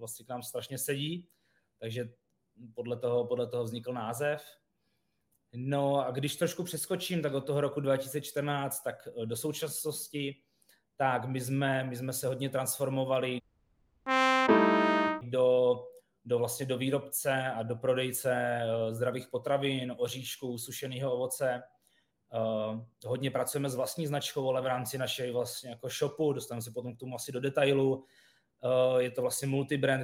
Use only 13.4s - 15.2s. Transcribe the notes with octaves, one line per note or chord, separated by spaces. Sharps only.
C4
G3 A3 D#4 E4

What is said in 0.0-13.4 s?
vlastně k nám strašně sedí. Takže podle toho, podle toho vznikl název. No a když trošku přeskočím, tak od toho roku 2014 tak eh, do současnosti, tak my jsme, my jsme se hodně transformovali